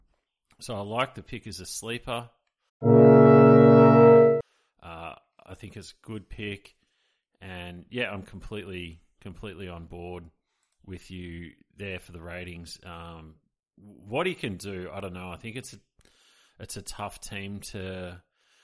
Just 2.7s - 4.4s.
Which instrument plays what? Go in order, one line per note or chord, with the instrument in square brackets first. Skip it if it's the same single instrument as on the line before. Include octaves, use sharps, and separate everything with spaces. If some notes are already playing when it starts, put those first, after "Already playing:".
[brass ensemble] A#2 C#3 A#4 E5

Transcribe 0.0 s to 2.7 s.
So I like the pick as a sleeper.